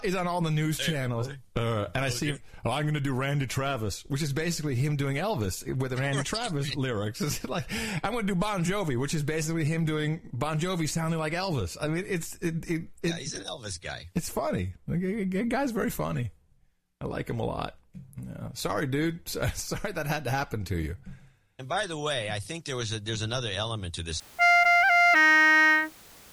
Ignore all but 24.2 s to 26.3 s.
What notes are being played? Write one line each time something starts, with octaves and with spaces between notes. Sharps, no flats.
F5
F5
G5
F5
D#4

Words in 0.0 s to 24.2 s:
he's on all the news channels, uh, and I see him. Oh, I'm going to do Randy Travis, which is basically him doing Elvis with the Randy Travis lyrics. It's like I'm going to do Bon Jovi, which is basically him doing Bon Jovi sounding like Elvis. I mean, it's it, it, it Yeah, he's an Elvis guy. it's funny. The g- g- guy's very funny. I like him a lot. Yeah. Sorry, dude. Sorry that had to happen to you. And by the way, I think there was a, there's another element to this